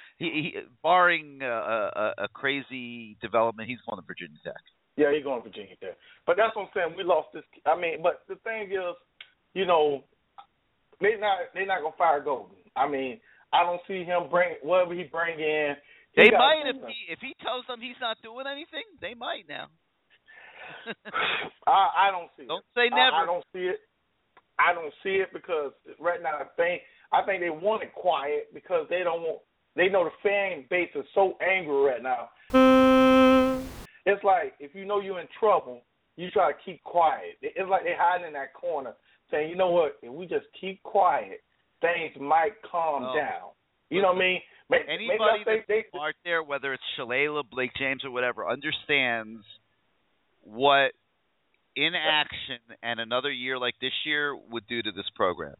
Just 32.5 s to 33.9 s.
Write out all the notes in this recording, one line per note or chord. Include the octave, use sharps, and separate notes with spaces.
C4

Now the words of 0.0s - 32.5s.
He, he barring uh, a, a crazy development, he's going to Virginia Tech. Yeah, he's going to Virginia Tech. But that's what I'm saying. We lost this. I mean, but the thing is, you know, they not they not gonna fire Golden. I mean, I don't see him bring whatever he bring in. he They might if he if he tells them he's not doing anything. They might now. I I don't see. Don't it. say I- never. I, don't see it. I don't see it because right now I think I think they want it quiet because they don't want. They know the fan base is so angry right now.